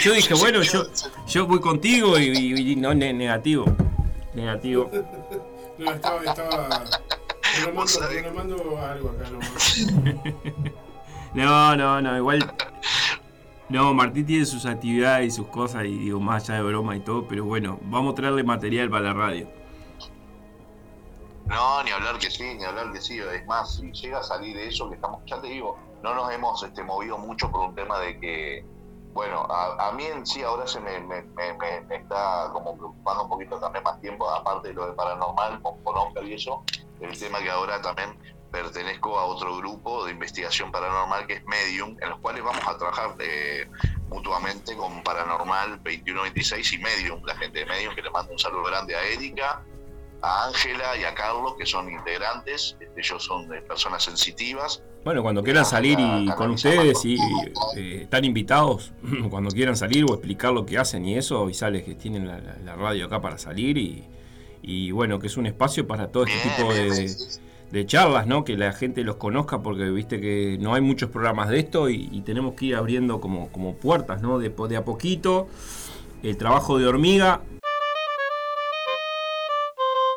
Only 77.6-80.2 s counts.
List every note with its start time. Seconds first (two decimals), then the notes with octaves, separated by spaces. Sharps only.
77.65 D5
77.81 D5
77.95 D#5
78.07 D5
78.18 C#5
78.30 D5
78.56 D5
78.72 D#5
78.87 C5 D#5
79.49 D5
79.79 C5
79.94 C5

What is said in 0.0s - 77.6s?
Yo dije, bueno, yo, yo voy contigo y, no, negativo. Negativo. No, estaba, estaba. Mando, mando algo acá nomás. No, no, no, igual. No, Martín tiene sus actividades y sus cosas, y digo, más allá de broma y todo, pero bueno, vamos a traerle material para la radio. No, ni hablar que sí, ni hablar que sí. Es más, si llega a salir eso que estamos, ya te digo, no nos hemos este, movido mucho por un tema de que, bueno, a, mí en sí ahora se me, me, me, está como preocupando un poquito también más tiempo, aparte de lo de paranormal, con, con y eso, el tema que ahora también pertenezco a otro grupo de investigación paranormal que es Medium, en los cuales vamos a trabajar eh, mutuamente con Paranormal 2126 y Medium, la gente de Medium, que le mando un saludo grande a Erika, a Ángela y a Carlos, que son integrantes, este, ellos son de personas sensitivas. Bueno, cuando quieran salir y con ustedes y eh, están invitados, cuando quieran salir o explicar lo que hacen y eso, y sales que tienen la, radio acá para salir y, bueno, que es un espacio para todo este tipo de, charlas, ¿no? Que la gente los conozca porque viste que no hay muchos programas de esto y, tenemos que ir abriendo como, como puertas, ¿no? De, de a poquito, el trabajo de hormiga